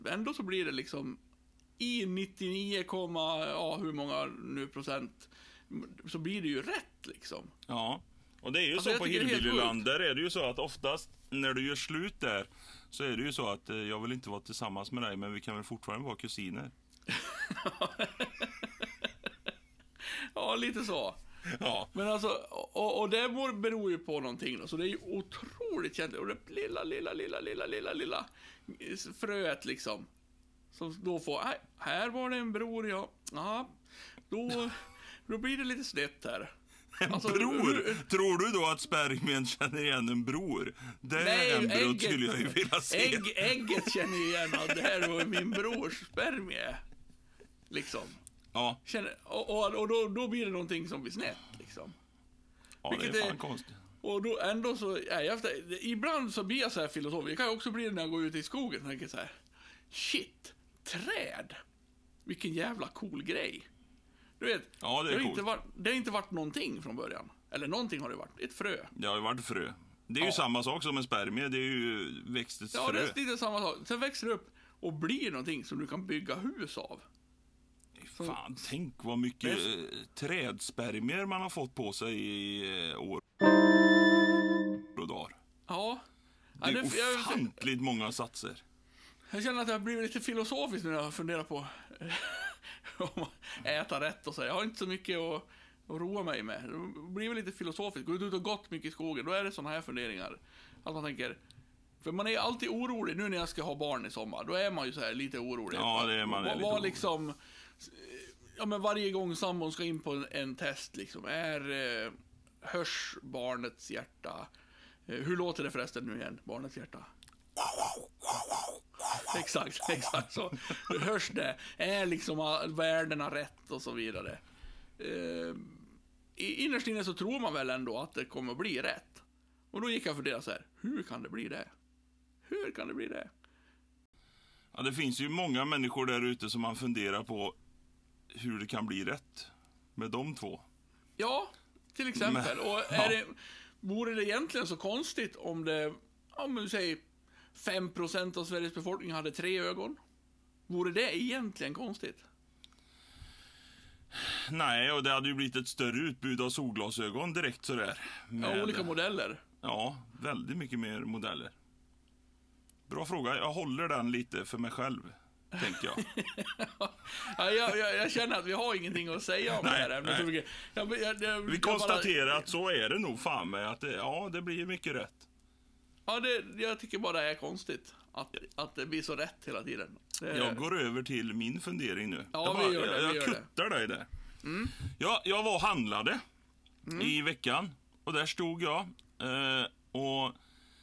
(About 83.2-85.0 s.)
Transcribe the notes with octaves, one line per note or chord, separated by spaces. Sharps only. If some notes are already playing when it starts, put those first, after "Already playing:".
G3 D#4 E4 C5 A6